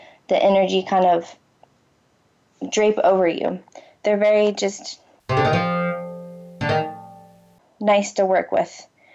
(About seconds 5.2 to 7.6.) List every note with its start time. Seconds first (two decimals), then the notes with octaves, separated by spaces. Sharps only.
5.29 C3
5.37 D3
5.45 D#3
5.53 F3
6.61 D3
6.69 D#3